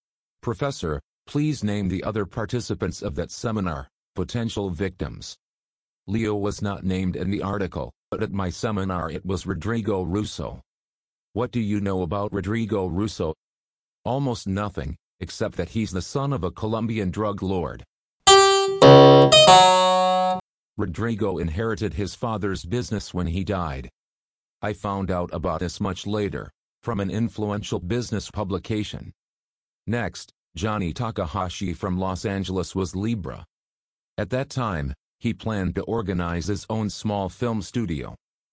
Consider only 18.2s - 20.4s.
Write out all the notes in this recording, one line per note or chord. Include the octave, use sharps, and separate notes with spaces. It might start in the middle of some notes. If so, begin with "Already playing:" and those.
G4
C#2
D#5
F#3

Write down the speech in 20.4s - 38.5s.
Rodrigo inherited his father's business when he died. I found out about this much later, from an influential business publication. Next, Johnny Takahashi from Los Angeles was Libra. At that time, he planned to organize his own small film studio.